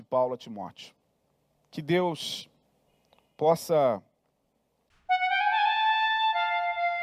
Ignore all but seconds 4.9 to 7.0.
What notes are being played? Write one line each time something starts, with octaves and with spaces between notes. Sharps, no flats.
F#5
F#5
G5
G#5
A5
G#5
A5
F5
F5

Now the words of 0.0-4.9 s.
Paulo a Timóteo. Que Deus possa